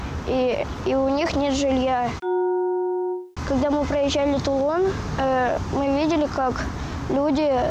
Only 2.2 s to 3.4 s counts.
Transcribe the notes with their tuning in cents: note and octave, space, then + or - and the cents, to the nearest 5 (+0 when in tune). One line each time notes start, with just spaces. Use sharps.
F#4 -35 F#5 +0 A#5 +0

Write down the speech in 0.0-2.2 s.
и, и у них нет жилья.